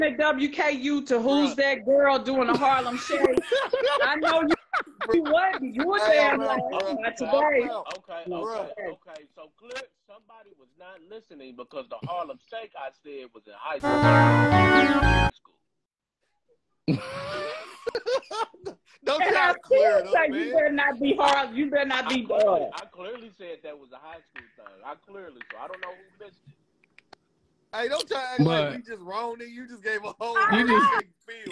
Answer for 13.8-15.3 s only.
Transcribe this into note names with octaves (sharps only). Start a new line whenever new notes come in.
G#2 B2 C4 D4
A#2 C#4 D#4
B4
G2 A3 F#4 F#5
C#4
A1 F#3 G#5 G6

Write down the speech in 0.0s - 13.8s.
at WKU to Who's That Girl doing a Harlem Shake? I know you, you wasn't. You were Hey, damn I'm out, right. bro. Not today. Okay, okay, okay. So clear, somebody was not listening because the Harlem Shake I said was in high